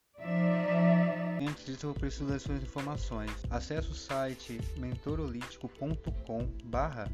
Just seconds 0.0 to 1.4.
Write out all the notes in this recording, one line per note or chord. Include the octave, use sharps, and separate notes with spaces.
F3 D#4 D5 E5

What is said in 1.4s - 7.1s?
antes disso eu preciso das suas informações. Acesse o site mentorolítico.com/barra